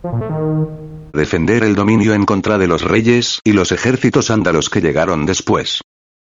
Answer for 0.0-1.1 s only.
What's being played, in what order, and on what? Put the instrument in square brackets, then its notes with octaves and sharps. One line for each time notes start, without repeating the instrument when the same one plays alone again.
[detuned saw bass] F3
A#2
A3
D#3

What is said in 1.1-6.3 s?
defender el dominio en contra de los reyes y los ejércitos ándalos que llegaron después.